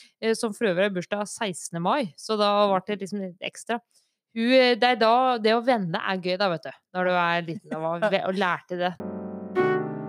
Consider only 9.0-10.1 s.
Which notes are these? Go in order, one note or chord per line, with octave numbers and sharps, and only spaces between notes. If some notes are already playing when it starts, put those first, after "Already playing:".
Already playing: G2 F#3 A3 C4 D#4
C3 D#3 A3 D4 F#4 A4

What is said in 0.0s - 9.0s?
eh, som for øvrig har bursdag 16. mai, så da ble det liksom litt ekstra. Hun, eh, det, da, det å vende er gøy, da, vet du. Når du er liten og, var, og lærte det.